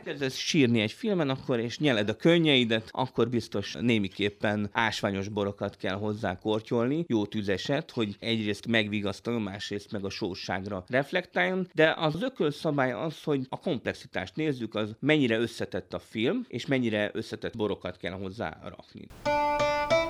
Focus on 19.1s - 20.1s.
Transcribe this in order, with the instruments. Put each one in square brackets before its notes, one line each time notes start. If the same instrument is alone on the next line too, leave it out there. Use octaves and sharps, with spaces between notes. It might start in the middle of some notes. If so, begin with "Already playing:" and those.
[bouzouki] D4
D4
E4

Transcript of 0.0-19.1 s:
Ha ez sírni egy filmen, akkor és nyeled a könnyeidet, akkor biztos némiképpen ásványos borokat kell hozzá kortyolni, jó tüzeset, hogy egyrészt megvigasztaljon, másrészt meg a sóságra reflektáljon, de az ökölszabály az, hogy a komplexitást nézzük, az mennyire összetett a film, és mennyire összetett borokat kell hozzá rakni.